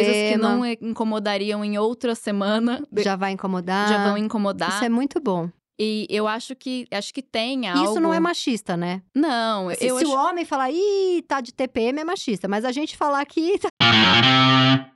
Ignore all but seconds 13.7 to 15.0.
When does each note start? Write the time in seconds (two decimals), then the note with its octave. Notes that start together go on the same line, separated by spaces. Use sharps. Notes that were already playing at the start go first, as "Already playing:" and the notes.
13.82 A#2
13.92 A2
14.02 F#2
14.12 A#2
14.23 C3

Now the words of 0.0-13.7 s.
coisas que não incomodariam em outra semana. Já vai incomodar. Já vão incomodar. Isso é muito bom. E eu acho que acho que tem algo. Isso não é machista, né? Não, se, eu se acho... o homem falar, ih, tá de TPM é machista, mas a gente falar que tá